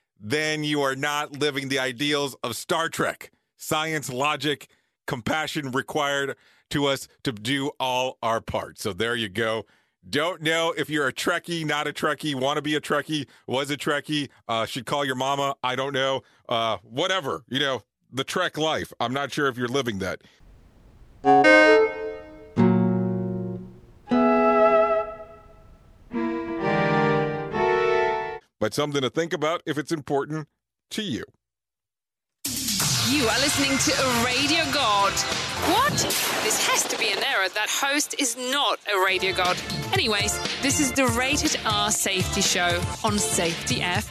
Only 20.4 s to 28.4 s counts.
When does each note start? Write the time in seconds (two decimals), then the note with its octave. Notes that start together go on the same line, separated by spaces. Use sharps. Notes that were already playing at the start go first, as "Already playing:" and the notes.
21.25 C#3 F#5
21.44 D#4 C5
21.65 A4
22.58 A#2 F#3
24.11 B3 G#4 E5
26.11 A#3 E4
26.61 D3 E3 G#3 G4 A#4 D5
27.53 F#4 A4 A#4 E5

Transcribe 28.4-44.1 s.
but something to think about if it's important to you. You are listening to a radio god. What? This has to be an error. That host is not a radio god. Anyways, this is the Rated R Safety Show on Safety FM.